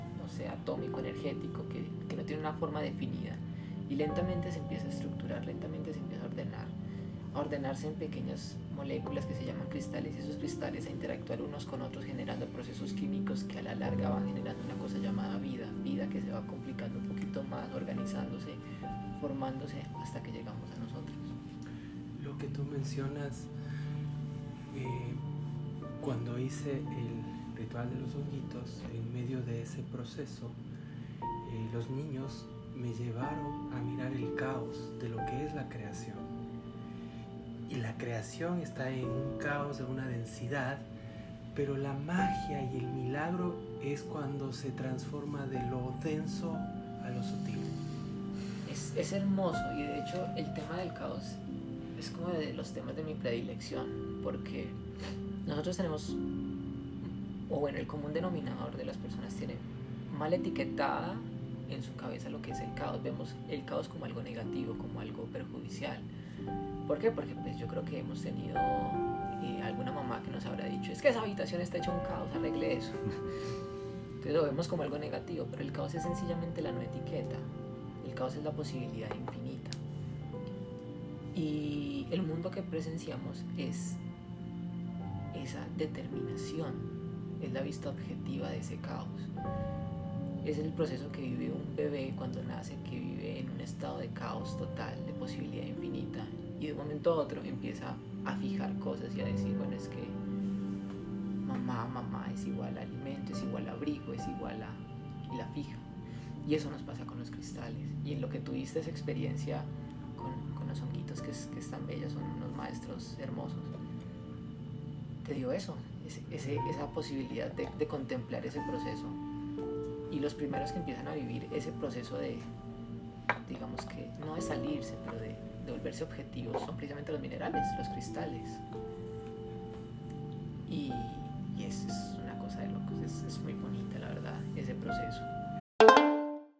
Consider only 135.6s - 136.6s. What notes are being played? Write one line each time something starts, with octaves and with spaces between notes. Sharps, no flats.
A3
C5
D4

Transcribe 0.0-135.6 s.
no sé, atómico, energético, que, no tiene una forma definida. Y lentamente se empieza a estructurar, lentamente se empieza a ordenar, a ordenarse en pequeñas moléculas que se llaman cristales y esos cristales a interactuar unos con otros generando procesos químicos que a la larga van generando una cosa llamada vida, vida que se va complicando un poquito más, organizándose, formándose hasta que llegamos a nosotros. Lo que tú mencionas, eh, cuando hice el ritual de los honguitos, en medio de ese proceso, eh, los niños me llevaron a mirar el caos de lo que es la creación y la creación está en un caos de una densidad, pero la magia y el milagro es cuando se transforma de lo denso a lo sutil. Es, es hermoso y de hecho el tema del caos es como de los temas de mi predilección, porque nosotros tenemos, o bueno, el común denominador de las personas tiene mal etiquetada en su cabeza lo que es el caos. Vemos el caos como algo negativo, como algo perjudicial. ¿Por qué? Porque pues yo creo que hemos tenido eh, alguna mamá que nos habrá dicho, es que esa habitación está hecha un caos, arregle eso. Entonces lo vemos como algo negativo, pero el caos es sencillamente la no etiqueta. El caos es la posibilidad infinita. Y el mundo que presenciamos es esa determinación, es la vista objetiva de ese caos. Es el proceso que vive un bebé cuando nace, que vive en un estado de caos total, de posibilidad infinita, y de momento a otro empieza a fijar cosas y a decir, bueno, es que mamá, mamá es igual alimento, es igual a abrigo, es igual a... y la fija. Y eso nos pasa con los cristales. Y en lo que tuviste esa experiencia con, los honguitos que, que están bellas, son unos maestros hermosos, te dio eso, ese, esa posibilidad de, contemplar ese proceso. Y los primeros que empiezan a vivir ese proceso de, digamos que, no de salirse, pero de, de volverse objetivos son precisamente los minerales, los cristales. Y, y es, una cosa de locos, es, es, muy bonita la verdad, ese proceso.